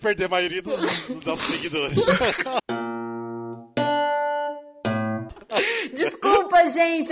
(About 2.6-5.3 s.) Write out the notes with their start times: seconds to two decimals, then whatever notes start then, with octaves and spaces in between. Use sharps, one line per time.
2.69 A#2
3.77 D4
4.85 A2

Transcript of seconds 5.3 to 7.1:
Desculpa, gente,